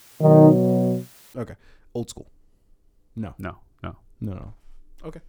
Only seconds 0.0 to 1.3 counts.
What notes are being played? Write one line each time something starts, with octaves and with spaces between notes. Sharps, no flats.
B2 D#3 F#3 D#4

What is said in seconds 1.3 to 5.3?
Okay. Old school. No, No, no. no, no. Okay.